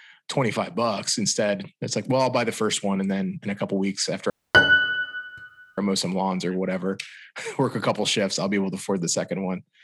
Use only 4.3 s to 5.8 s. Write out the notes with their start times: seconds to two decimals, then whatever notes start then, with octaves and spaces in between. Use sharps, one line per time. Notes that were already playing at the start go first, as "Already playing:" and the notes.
4.55 F#6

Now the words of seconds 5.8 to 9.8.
i mow some lawns or whatever work a couple shifts i'll be able to afford the second one.